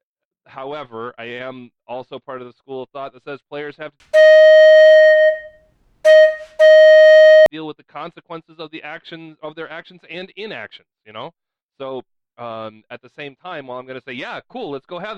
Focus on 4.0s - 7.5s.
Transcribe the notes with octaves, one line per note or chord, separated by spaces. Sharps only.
D#5
D#5
D#5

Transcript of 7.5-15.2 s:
deal with the consequences of the actions of their actions and inactions. You know, so um, at the same time, while I'm going to say, yeah, cool, let's go have